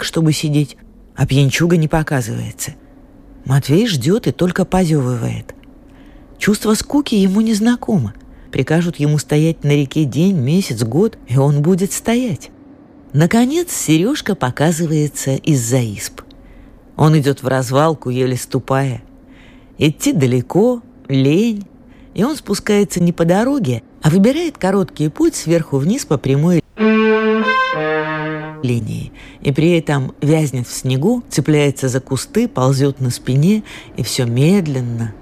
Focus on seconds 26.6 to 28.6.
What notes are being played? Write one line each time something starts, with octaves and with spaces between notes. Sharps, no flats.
A3
C5
D#3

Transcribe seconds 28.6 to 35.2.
линии, и при этом вязнет в снегу, цепляется за кусты, ползет на спине, и все медленно,